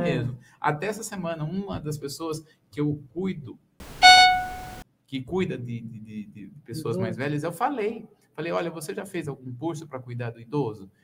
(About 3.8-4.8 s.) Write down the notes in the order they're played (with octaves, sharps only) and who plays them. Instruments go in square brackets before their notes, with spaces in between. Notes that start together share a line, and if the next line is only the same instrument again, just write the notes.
[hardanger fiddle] F#5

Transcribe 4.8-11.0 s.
que cuida de, de, de pessoas mais velhas, eu falei. Falei, olha, você já fez algum curso para cuidar do idoso?